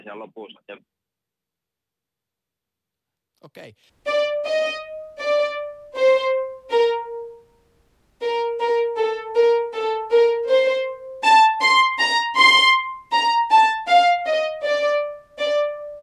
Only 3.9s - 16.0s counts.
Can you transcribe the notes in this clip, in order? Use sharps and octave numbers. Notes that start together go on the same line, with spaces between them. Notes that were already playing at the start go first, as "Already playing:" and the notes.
D5
D#5
D5
C5
A#4
A#4
A#4
A4
A#4
A4
A#4
C5
A5
C6
A#5
C6
A#5
A5
F5
D#5
D5
D5